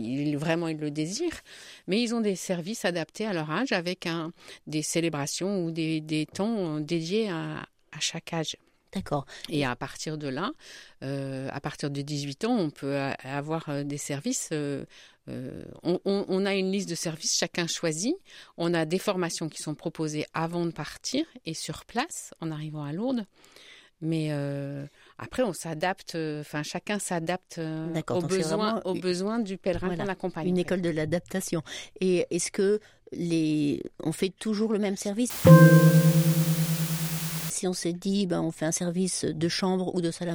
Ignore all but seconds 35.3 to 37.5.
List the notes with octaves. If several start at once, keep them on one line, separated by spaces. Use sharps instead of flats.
D#3 E3 C5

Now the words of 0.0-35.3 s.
ils- vraiment ils le désirent. Mais ils ont des services adaptés à leur âge avec un, des célébrations ou des, des temps dédiés à, à chaque âge. D'accord. Et à partir de là, euh, à partir de 18 ans, on peut avoir euh, des services. euh, euh, on, on- on a une liste de services, chacun choisit. On a des formations qui sont proposées avant de partir et sur place en arrivant à Lourdes. Mais euh, après, on s'adapte. euh, Enfin, chacun s'adapte euh, aux besoins, vraiment aux besoins du pèlerin Voilà, qu'on accompagne. Une école de l'adaptation. Et est-ce que les, on fait toujours le même service?